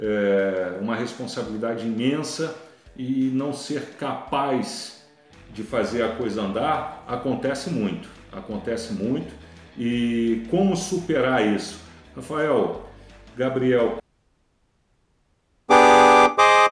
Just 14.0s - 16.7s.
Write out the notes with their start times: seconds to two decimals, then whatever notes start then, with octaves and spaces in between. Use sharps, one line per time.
15.70 B3 D4 G4 G#4 D6
16.38 G#4 C5 D#5 D6